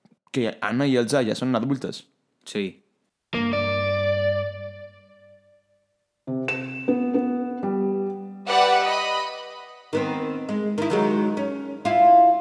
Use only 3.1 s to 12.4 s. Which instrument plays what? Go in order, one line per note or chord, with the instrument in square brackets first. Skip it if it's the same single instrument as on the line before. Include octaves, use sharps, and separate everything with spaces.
[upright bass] G2 [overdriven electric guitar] A#3
[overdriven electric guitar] D5
[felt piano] C3
E7
B3
B3
G3
[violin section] G4 B4 D5 E5 F#5
D#5 B5
[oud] D#3 B3 C4
G#3
D#3 E4
D#3 F#3 G#3
C#4
E4 F4